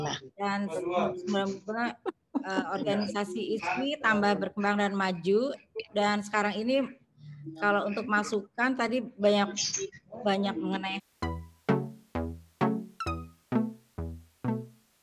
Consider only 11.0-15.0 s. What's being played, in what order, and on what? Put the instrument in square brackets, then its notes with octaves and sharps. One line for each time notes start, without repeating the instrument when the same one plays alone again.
[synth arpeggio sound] E2 B5
C#3 F#3 A3
E2
C#3 F#3 A3
E6
E2 D#6
B2 A3
E2
B2 A3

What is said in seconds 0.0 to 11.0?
dan semoga uh, organisasi ISWI tambah berkembang dan maju. Dan sekarang ini kalau untuk masukan tadi banyak banyak mengenai